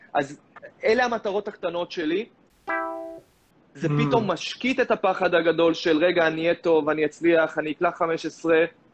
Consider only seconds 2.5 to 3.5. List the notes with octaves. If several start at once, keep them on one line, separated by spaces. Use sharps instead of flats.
E4 G4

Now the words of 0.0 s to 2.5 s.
אז אלה המטרות הקטנות שלי.